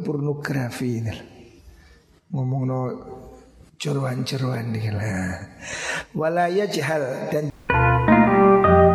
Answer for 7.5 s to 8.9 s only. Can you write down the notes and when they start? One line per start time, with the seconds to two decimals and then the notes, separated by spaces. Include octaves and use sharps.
7.70 D2 B2 F4 B4 A5
8.08 A3 A#3 D#4 F4
8.27 G3 G4
8.64 F2 F3 G4 D#5 D#6